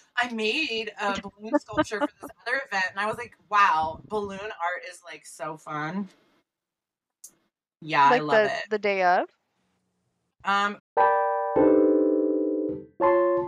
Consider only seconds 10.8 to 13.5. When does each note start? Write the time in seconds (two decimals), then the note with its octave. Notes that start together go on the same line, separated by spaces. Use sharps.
10.97 A#4 D5 G5 A5 B5
11.56 D4 D#4 G4 A4 B4 C5
13.00 F4 C#5 A5 C6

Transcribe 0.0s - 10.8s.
I made a balloon sculpture for this other event and I was like, wow, balloon art is like so fun. Yeah, I like love the it. the day of. Um,